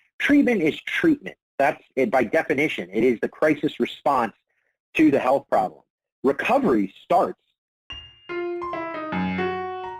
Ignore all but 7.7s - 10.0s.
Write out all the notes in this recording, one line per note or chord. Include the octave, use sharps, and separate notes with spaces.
F7
F4
C6
E4
D#4
F#2
F#4
A#5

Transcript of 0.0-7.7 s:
Treatment is treatment. That's it by definition. It is the crisis response to the health problem. Recovery starts